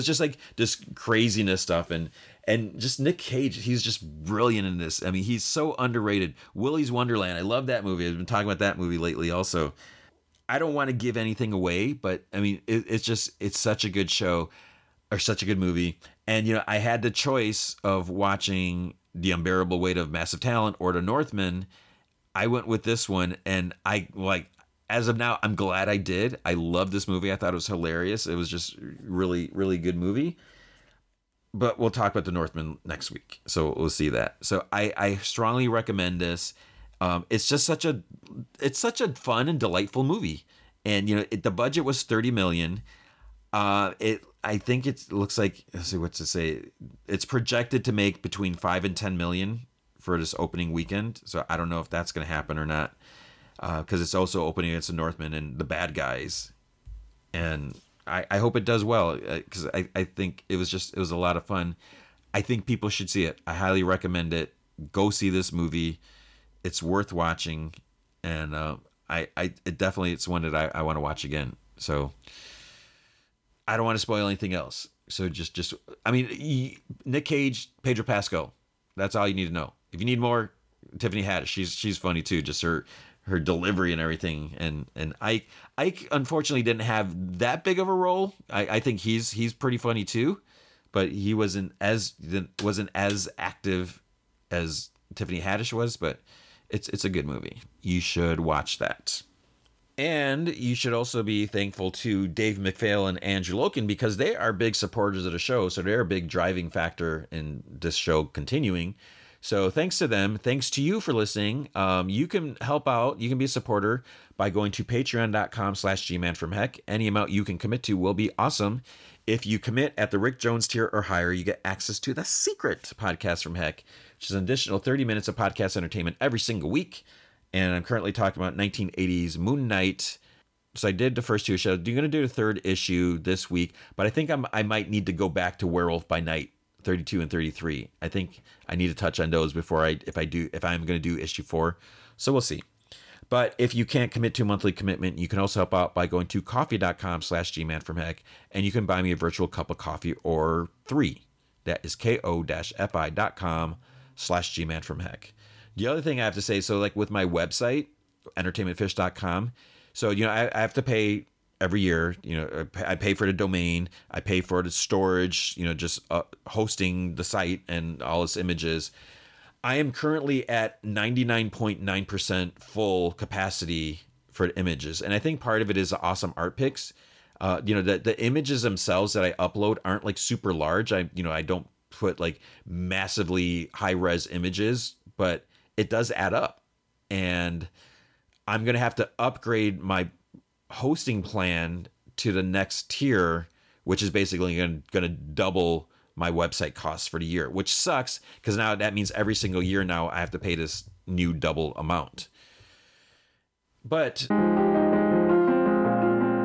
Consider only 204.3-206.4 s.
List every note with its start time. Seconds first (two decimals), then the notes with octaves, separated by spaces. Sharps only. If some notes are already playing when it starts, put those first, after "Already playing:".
Already playing: G#3 D#4 G4
204.38 F3
204.57 G4
204.74 D#4
204.93 G#3
205.11 F3
205.29 F4
205.47 C4
205.66 G#3
205.85 A#2
206.02 F4
206.21 C4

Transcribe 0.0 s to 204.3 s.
it's just like this craziness stuff, and and just Nick Cage, he's just brilliant in this. I mean, he's so underrated. Willy's Wonderland, I love that movie. I've been talking about that movie lately, also. I don't want to give anything away, but I mean, it, it's just it's such a good show, or such a good movie, and you know, I had the choice of watching The Unbearable Weight of Massive Talent or The Northman. I went with this one, and I like as of now, I'm glad I did. I love this movie. I thought it was hilarious. It was just really, really good movie. But we'll talk about the Northman next week, so we'll see that. So I, I strongly recommend this. Um, it's just such a, it's such a fun and delightful movie. And you know, it, the budget was 30 million. Uh, it I think it looks like let's see what's to say. It's projected to make between five and ten million for this opening weekend. So I don't know if that's going to happen or not, because uh, it's also opening against the Northman and the bad guys, and I, I hope it does well because uh, I, I think it was just it was a lot of fun. I think people should see it. I highly recommend it. Go see this movie. It's worth watching, and uh, I, I it definitely it's one that I, I want to watch again. So I don't want to spoil anything else. So just just I mean Nick Cage, Pedro Pascal. That's all you need to know. If you need more, Tiffany Haddish. She's she's funny too. Just her her delivery and everything. And and Ike Ike unfortunately didn't have that big of a role. I, I think he's he's pretty funny too, but he wasn't as wasn't as active as Tiffany Haddish was. But it's it's a good movie. You should watch that. And you should also be thankful to Dave McPhail and Andrew Loken because they are big supporters of the show. So they're a big driving factor in this show continuing. So thanks to them. Thanks to you for listening. Um, you can help out. You can be a supporter by going to patreon.com slash gman from heck. Any amount you can commit to will be awesome. If you commit at the Rick Jones tier or higher, you get access to the secret podcast from heck, which is an additional 30 minutes of podcast entertainment every single week. And I'm currently talking about 1980s Moon Knight. So I did the first two shows. I'm going to do the third issue this week, but I think I'm, I might need to go back to Werewolf by Night 32 and 33. I think I need to touch on those before I if I do if I'm going to do issue 4. So we'll see. But if you can't commit to a monthly commitment, you can also help out by going to ko-fi.com slash gman from heck and you can buy me a virtual cup of coffee or three. That is ko-fi.com slash gman from heck. The other thing I have to say, so like with my website, entertainmentfish.com, so you know I, I have to pay every year. You know, I pay for the domain, I pay for the storage, you know, just uh, hosting the site and all its images. I am currently at 99.9% full capacity for images. And I think part of it is awesome art picks. Uh, you know, the, the images themselves that I upload aren't like super large. I, you know, I don't put like massively high res images, but it does add up. And I'm going to have to upgrade my hosting plan to the next tier, which is basically going to double my website costs for the year, which sucks because now that means every single year now I have to pay this new double amount. But